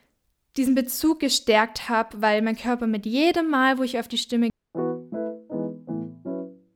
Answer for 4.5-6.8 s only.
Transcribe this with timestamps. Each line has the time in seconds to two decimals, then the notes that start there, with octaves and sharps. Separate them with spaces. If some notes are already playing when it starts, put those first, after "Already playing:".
4.75 E3 B3 F#4
5.12 A3 E4 B4
5.50 E3 G#3 B3 D#4
5.87 A2 E3 B3
6.25 F#3 C#4 E4 B4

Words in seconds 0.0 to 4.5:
diesen Bezug gestärkt habe, weil mein Körper mit jedem Mal, wo ich auf die Stimme